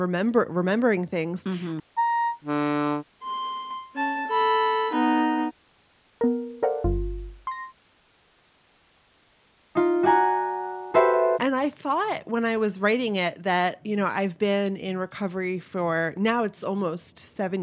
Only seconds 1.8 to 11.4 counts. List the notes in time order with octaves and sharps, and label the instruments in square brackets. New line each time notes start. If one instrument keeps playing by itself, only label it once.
[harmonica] A#5
D3
[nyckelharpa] C6
C#4 A5
A4 B5
B3 D#4
[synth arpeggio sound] B3 A#4
A4 A#4 C5 D5 F5 F#5
G1 F4
C6 A#6
[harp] D#4 F4
F#4 D5 F#5 G#5 A#5
F#4 G4 A4 B4 C5 E5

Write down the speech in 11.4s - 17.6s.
And I thought when I was writing it that, you know, I've been in recovery for now it's almost 7